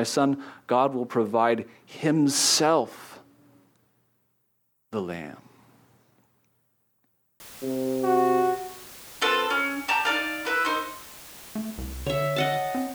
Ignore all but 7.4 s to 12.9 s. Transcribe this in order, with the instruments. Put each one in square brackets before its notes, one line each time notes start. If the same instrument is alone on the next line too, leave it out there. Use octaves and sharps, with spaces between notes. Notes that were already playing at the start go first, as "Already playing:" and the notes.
[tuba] C3
[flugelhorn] F#4
[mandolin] C4 F4 A4 B4
C#4
G4 A5 A#5 G6
D#4 A#4 D5 F5
E4 B4 E5
D#4 A#4 C5
[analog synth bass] A3
C2
[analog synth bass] D3 [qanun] C#5 E5
[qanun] D#5 F#5 A5
[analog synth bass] C4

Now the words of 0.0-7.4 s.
son, God will provide himself the lamb.